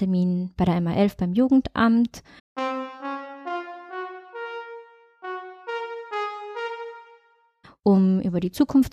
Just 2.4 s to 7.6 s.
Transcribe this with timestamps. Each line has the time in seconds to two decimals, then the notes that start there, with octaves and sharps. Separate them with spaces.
2.57 C4
3.02 C#4
3.46 F4
3.90 F#4
4.34 A#4
5.23 F#4
5.68 A#4
6.12 G#4
6.55 A#4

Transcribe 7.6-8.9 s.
um über die Zukunft